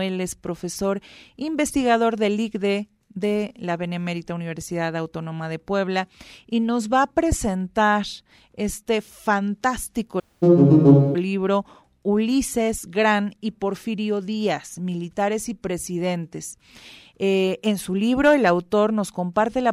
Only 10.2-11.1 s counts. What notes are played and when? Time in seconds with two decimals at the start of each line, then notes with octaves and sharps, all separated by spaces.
10.42 F3
10.57 C#3
10.70 D#3
10.84 C#3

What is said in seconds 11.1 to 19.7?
libro Ulises Gran y Porfirio Díaz, militares y presidentes. Eh, en su libro, el autor nos comparte la